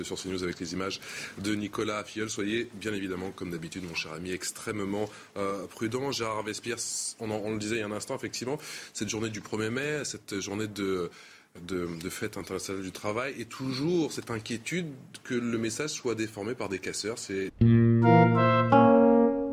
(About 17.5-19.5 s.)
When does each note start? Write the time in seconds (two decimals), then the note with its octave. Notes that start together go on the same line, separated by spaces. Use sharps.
17.61 A#2
18.04 E3 A#4 F5
18.36 C5 E5
18.72 A#3 C#4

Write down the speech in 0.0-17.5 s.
sur CNews avec les images de Nicolas Filleul. Soyez bien évidemment, comme d'habitude, mon cher ami, extrêmement euh, prudent. Gérard Vespierre, on, le disait il y a un instant, effectivement, cette journée du 1er mai, cette journée de de, fête internationale du travail et toujours cette inquiétude que le message soit déformé par des casseurs. C'est